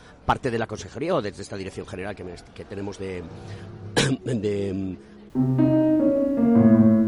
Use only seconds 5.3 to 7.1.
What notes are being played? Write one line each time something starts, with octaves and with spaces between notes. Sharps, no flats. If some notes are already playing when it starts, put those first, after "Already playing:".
C3
D#4
C#4
A#3
A2
A2